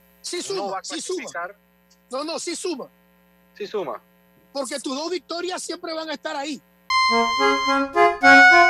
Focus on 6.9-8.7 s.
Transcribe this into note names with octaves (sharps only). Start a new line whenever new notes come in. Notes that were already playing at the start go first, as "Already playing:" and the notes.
Already playing: C6
A#3
C#4 G#4
C#4
F4 G#4
C#4 F#5
F4